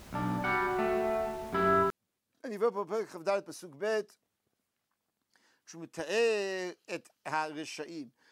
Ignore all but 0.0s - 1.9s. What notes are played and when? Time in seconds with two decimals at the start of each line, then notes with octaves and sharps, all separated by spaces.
0.13 B1 D4
0.44 G3 F#4 F#5
0.79 A3
1.53 F#2 E4 G4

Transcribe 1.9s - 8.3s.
אני עובר פה בפרק כ"ד פסוק ב', כשהוא מתאר את הרשעים.